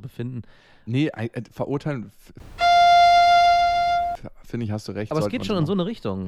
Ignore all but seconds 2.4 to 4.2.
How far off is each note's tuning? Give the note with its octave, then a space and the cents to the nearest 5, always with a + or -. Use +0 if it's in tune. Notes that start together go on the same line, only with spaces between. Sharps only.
F5 -5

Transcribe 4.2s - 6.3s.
finde ich, hast du recht. Aber es geht schon in so eine Richtung.